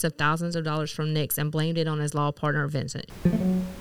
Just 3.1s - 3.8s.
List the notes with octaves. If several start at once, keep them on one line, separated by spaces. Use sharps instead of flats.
F3
A3
F#3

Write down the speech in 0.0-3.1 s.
of thousands of dollars from Nix and blamed it on his law partner, Vincent